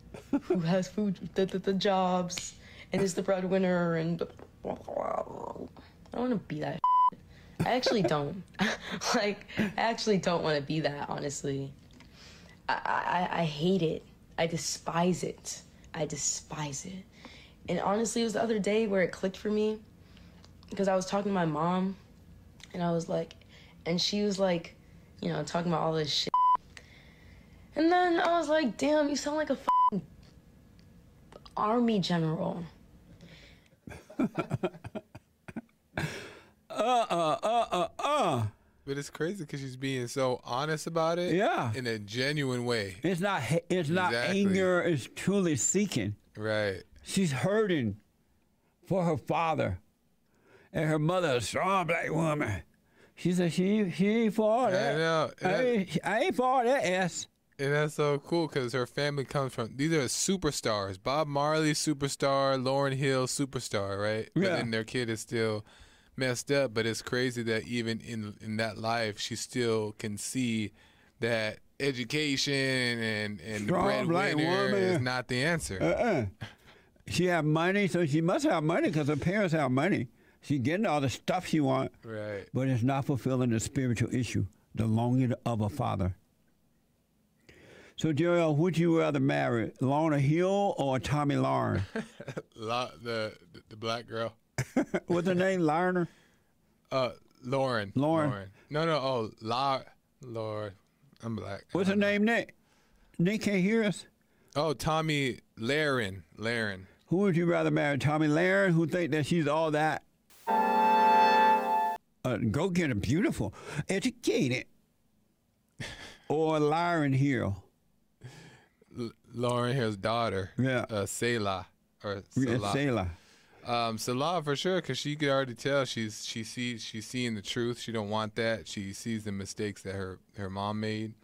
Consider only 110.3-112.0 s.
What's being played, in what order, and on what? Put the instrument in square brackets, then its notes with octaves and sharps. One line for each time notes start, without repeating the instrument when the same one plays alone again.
[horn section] G3 G#3 A#3 C4 A5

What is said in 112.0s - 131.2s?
uh, go get her beautiful, educated, or Lauryn Hill? Lauryn Hill's daughter. Yeah. Uh, Selah or Yeah, Selah. Um, Selah for sure, because she could already tell she's she sees she's seeing the truth. She don't want that. She sees the mistakes that her her mom made.